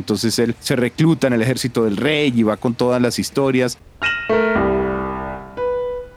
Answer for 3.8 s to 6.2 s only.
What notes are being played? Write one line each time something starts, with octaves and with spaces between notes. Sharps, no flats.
F6 A#6 D#7 E7 F#7
A3 A#4
C2 G3
B4